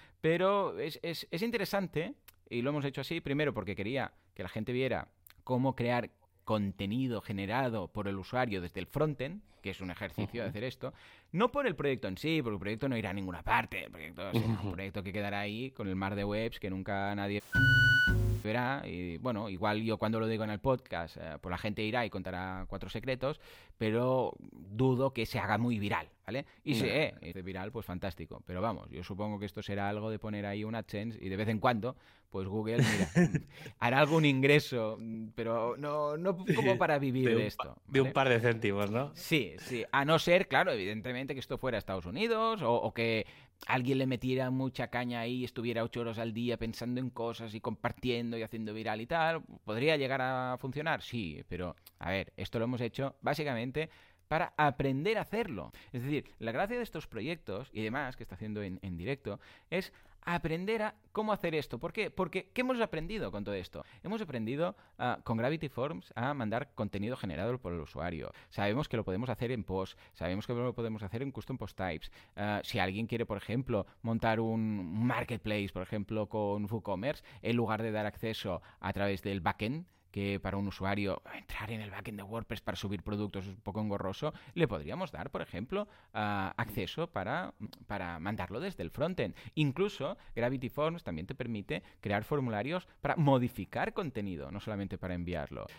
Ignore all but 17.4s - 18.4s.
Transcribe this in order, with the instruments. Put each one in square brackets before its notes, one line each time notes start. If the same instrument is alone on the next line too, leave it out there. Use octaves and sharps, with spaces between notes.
[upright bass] A1 C3 [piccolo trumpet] F#6
[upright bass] G#1 D#2